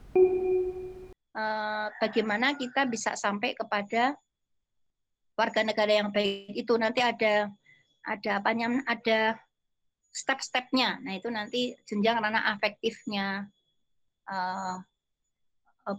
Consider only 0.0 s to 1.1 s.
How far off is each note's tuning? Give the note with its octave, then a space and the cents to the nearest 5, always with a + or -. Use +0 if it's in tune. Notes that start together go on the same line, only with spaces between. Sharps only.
F#4 -5